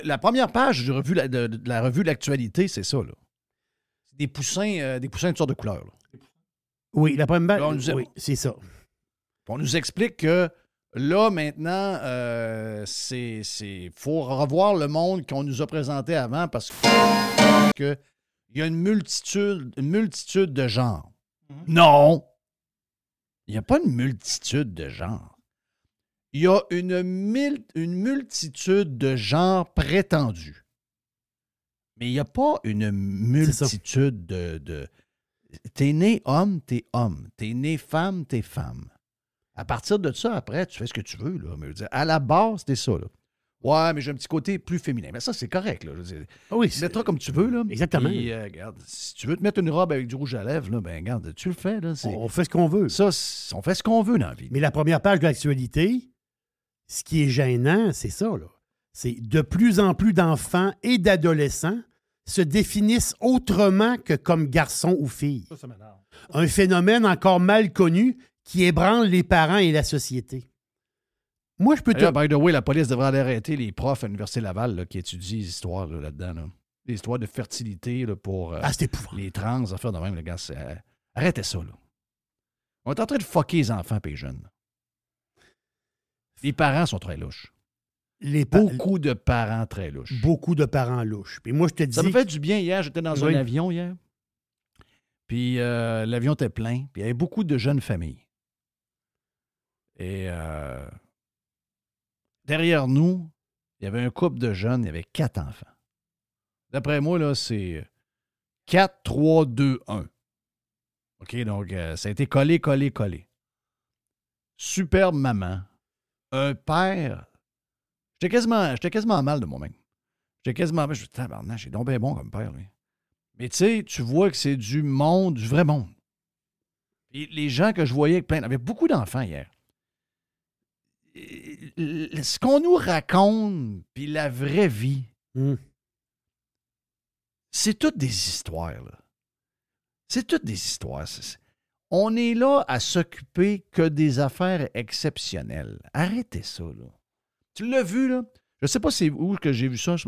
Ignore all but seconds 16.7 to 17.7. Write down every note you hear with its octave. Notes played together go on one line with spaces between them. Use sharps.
D#3 G#3 C4 F5 G#5
D3 G#3 C4 D#4 D#5 G5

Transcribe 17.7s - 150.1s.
que il y a une multitude, une multitude de genres. Non! Il n'y a pas une multitude de genres. Il y a une, mil- une multitude de genres prétendus. Mais il n'y a pas une multitude de. de... T'es né homme, t'es homme. T'es né femme, t'es femme. À partir de ça, après, tu fais ce que tu veux. Là. Mais je veux dire, à la base, c'était ça. Là. Ouais, mais j'ai un petit côté plus féminin. Mais ça, c'est correct. Là. Je veux dire, oui, tu mettras comme tu veux. Là. Exactement. Puis, euh, regarde, si tu veux te mettre une robe avec du rouge à lèvres, là, ben regarde, tu le fais. Là, c'est- On fait ce qu'on veut. Ça, on fait ce qu'on veut dans la vie. Mais la première page de l'actualité, ce qui est gênant, c'est ça, là. C'est de plus en plus d'enfants et d'adolescents se définissent autrement que comme garçons ou filles. Ça. Un phénomène encore mal connu qui ébranle les parents et la société. Moi, je peux te. By the way, la police devrait aller arrêter les profs à l'Université Laval là, qui étudient les histoires là, là-dedans. Là. Les histoires de fertilité là, pour euh, Ah, les trans, affaires de même. Les gars, euh, arrêtez ça. Là. On est en train de fucker les enfants et les jeunes. Les parents sont très louches. Les pa- Beaucoup de parents très louches. Beaucoup de parents louches. Puis moi, je te dis. Ça me fait du bien hier. J'étais dans Oui. un avion hier. Puis euh, l'avion était plein. Puis il y avait beaucoup de jeunes familles. Et euh, derrière nous, il y avait un couple de jeunes. Il y avait quatre enfants. D'après moi, là, c'est 4, 3, 2, 1. OK, donc euh, ça a été collé, collé, collé. Superbe maman. Un père. J'étais quasiment, j'étais quasiment mal de moi-même. J'étais quasiment mal. Je me suis dit, j'ai donc bien bon comme père, lui. Mais tu sais, tu vois que c'est du monde, du vrai monde. Les gens que je voyais, plein, il y avait beaucoup d'enfants hier. Ce qu'on nous raconte, puis la vraie vie, Hmm. c'est toutes des histoires. là. C'est toutes des histoires. C'est- c'est- On est là à s'occuper que des affaires exceptionnelles. Arrêtez ça, là. Tu l'as vu, là? Je sais pas c'est où que j'ai vu ça, je